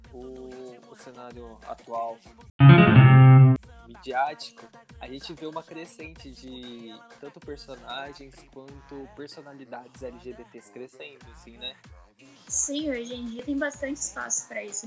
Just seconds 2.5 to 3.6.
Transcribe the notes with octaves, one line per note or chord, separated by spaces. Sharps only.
C#3
F3
G#3
A2
C3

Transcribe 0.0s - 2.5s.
o, o cenário atual